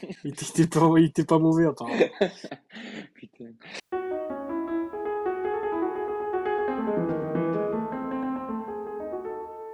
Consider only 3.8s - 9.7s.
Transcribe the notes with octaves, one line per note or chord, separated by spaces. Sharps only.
F#4
D#4
C#4
E4
E4
G#4
G#4
F#4
G#4
A4
G#4
E4
F#4
G#4
G#4
G#4
F#4
G#4
G#4
C4
A3
G#3
E3
D#3
D#3
E3
G#3
A3
C4
C4
C4
C4
A3
G#4
G#4
D#4
F#4
A4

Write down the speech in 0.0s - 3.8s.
il, était pas, il était pas mauvais, apparemment. Putain.